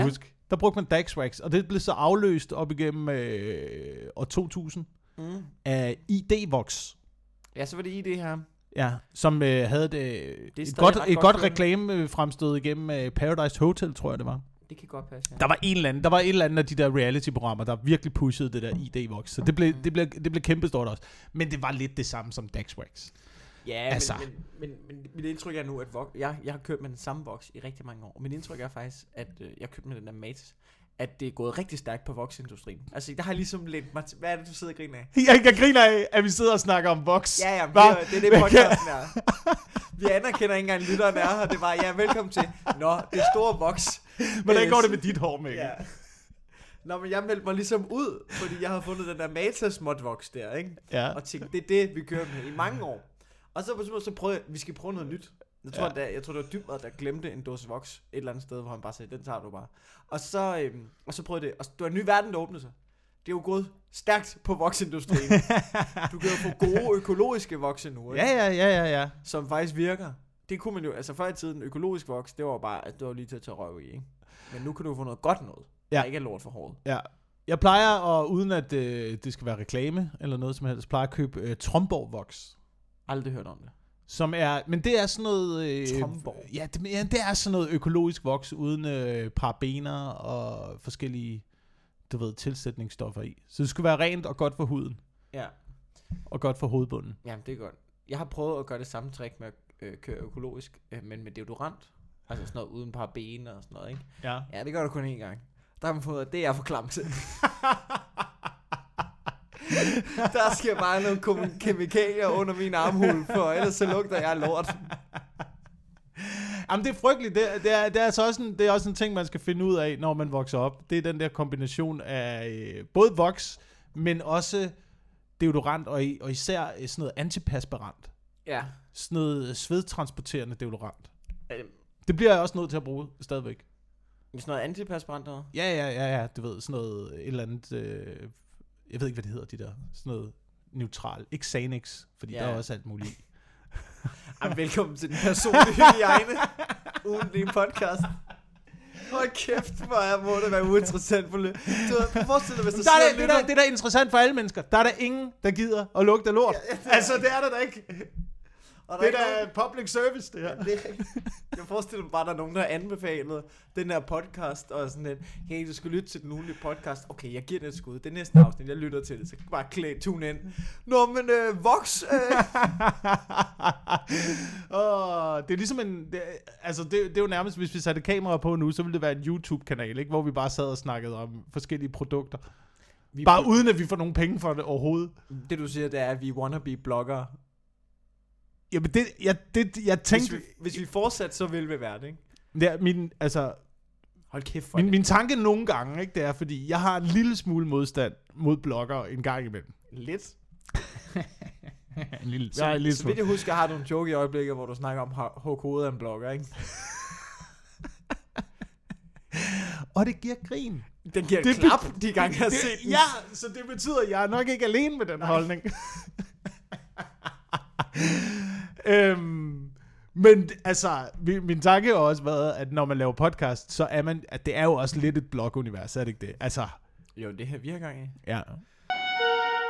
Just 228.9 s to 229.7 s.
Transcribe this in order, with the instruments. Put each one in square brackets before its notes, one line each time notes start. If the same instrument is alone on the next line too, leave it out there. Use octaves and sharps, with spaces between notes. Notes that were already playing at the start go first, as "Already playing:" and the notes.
Already playing: [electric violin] F#5
[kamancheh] A#4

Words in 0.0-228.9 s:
huske. Der brugte man Daxwax, og det blev så afløst op igennem øh, år 2000 Mm. af ID-Vox. Ja, så var det i det her. Ja, som øh, havde øh, stadig et godt, et godt godt kørende. reklame fremstød igennem øh, Paradise Hotel, tror jeg det var. Det kan godt passe, ja. Der var en eller anden, der var et eller andet af de der reality-programmer, der virkelig pushede det der ID-Vox. Så det blev, det blev, det blev kæmpestort også. Men det var lidt det samme som Daxwax. Ja, Altså. men, men, men, men, mit indtryk er nu, at vok- jeg, jeg har kørt med den samme voks i rigtig mange år. Og mit indtryk er faktisk, at øh, jeg har kørt med den der Matis, at det er gået rigtig stærkt på voksindustrien. Altså, der har jeg ligesom lidt... mig til- Hvad er det, du sidder og griner af? Jeg, jeg griner af, at vi sidder og snakker om Vox. Ja, ja, Hva? er- det er det podcasten er. Vi anerkender ikke engang, lytteren er her. Det var, ja, velkommen til. Nå, det store voks. Hvordan Øh, går det med dit hår, Mikkel? Ja. Nå, men jeg meldte mig ligesom ud, fordi jeg har fundet den der Matas modvoks der, ikke? ja. Og tænkte, det er det, vi kører med i mange år. Og så på et så prøvede jeg, vi skal prøve noget nyt. Jeg tror, Ja. ja. jeg tror det var Dybvad, der glemte en dåse voks et eller andet sted, hvor han bare sagde, den tager du bare. Og så, øhm, og så prøvede det, og det var en ny verden, der åbnede sig. Det er jo gået stærkt på voksindustrien. du kan jo få gode økologiske vokse nu, ikke? Ja, ja, ja, ja, ja. som faktisk virker. Det kunne man jo, altså før i tiden, økologisk voks, det var bare, at det var lige til at tage røv i, ikke? Men nu kan du få noget godt noget, ja. Der ikke er lort for håret. ja. Jeg plejer, at, uden at øh, det skal være reklame eller noget som helst, plejer at købe øh, Tromborg Vox. Aldrig hørt om det. Som er, men det er sådan noget... Øh, Tromborg? Ja det, ja, det er sådan noget økologisk voks, uden øh, parabener og forskellige, du ved, tilsætningsstoffer i. Så det skulle være rent og godt for huden, Ja, og godt for hovedbunden. jamen det er godt. Jeg har prøvet at gøre det samme trick med at øh, køre økologisk, øh, men med deodorant. Altså sådan noget uden parabener og sådan noget, ikke? Ja. Ja, det gør du kun én gang. Der har man fået, at det er for klamt. der skal bare nogle kemikalier under min armhul, for ellers så lugter jeg lort. Jamen det er frygteligt. Det, det, er, det, er altså også en, det er også en ting, man skal finde ud af, når man vokser op. Det er den der kombination af øh, både voks, men også deodorant, og, og især øh, sådan noget antiperspirant. Ja. Sådan noget svedtransporterende deodorant. Øh, Det bliver jeg også nødt til at bruge stadigvæk. Sådan noget antiperspirant noget? Ja, ja, ja, ja. Du ved, sådan noget, et eller andet, øh, jeg ved ikke, hvad det hedder, de der, sådan noget neutral. Ikke Xanax, fordi Ja. der er også alt muligt. Ej, velkommen til den personlige hygiejne. Uden din podcast. Hold kæft, hvor er, må det være uinteressant for lidt. Du forestil dig, hvis der, Der er det, det, der, det der er interessant for alle mennesker. Der er der ingen, der gider at lugte lort. Ja, ja, det er- altså, det er der da ikke. Og Det er er da public service, det her. nogen- det, jeg forestiller mig bare, at der er nogen, der har anbefalet den her podcast, og sådan lidt, hey, du skal lytte til den ugenlige podcast. Okay, jeg giver det et skud. Det er næste afsnit, jeg lytter til det, så bare klæde tune ind. Nå, men øh, Vox, øh, oh, det er ligesom en... Det, altså, det, det er jo nærmest, hvis vi satte kamera på nu, så ville det være en YouTube-kanal, ikke? Hvor vi bare sad og snakkede om forskellige produkter. vi, Bare uden at vi får nogen penge for det overhovedet. det du siger, det er, at vi wannabe blogger. Jamen, det, jeg, det, jeg Hvis tænkte... vi, hvis vi fortsat, så vil vi være det, ikke? Ja, min, altså, Hold kæft for min, det. min tanke nogle gange, ikke, det er, fordi jeg har en lille smule modstand mod blogger en gang imellem. Lidt. en lille, Så, jeg en lille så vidt jeg husker, har du en joke i øjeblikket, hvor du snakker om HK er en blogger, ikke? Og det giver grin. Den giver Det klap, de gange jeg har set den. Ja, så det betyder, at jeg er nok ikke alene med den holdning. øhm, men altså, min, min tanke har også været, at når man laver podcast, så er man, at det er jo også lidt et blogunivers, er det ikke det? Altså, Jo, det her vi har gang i. ja.